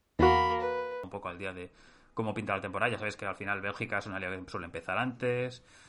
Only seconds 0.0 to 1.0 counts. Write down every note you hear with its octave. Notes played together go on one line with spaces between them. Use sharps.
E2 A#3 F#4 B5
B4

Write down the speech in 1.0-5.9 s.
un poco al día de cómo pinta la temporada. Ya sabéis que al final Bélgica es una liga que suele empezar antes.